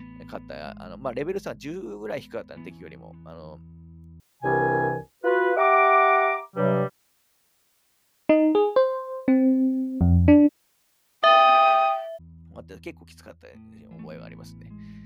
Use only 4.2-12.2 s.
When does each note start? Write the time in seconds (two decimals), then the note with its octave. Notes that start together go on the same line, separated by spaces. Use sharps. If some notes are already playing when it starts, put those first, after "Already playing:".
4.43 C2 G2 C3 E3 A#4 G#5
5.24 F4 F#4 B4
5.57 G4 E5 F#5 A#5 D6
6.55 G2 C3 F#3 G3
8.29 D#4
8.55 G#4
8.76 C5
9.28 C4
10.01 F2
10.28 D4
11.24 E5 G5 D#6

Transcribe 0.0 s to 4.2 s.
勝った、あの、まあ、レベル差10ぐらい低かったんで、敵よりも、あの、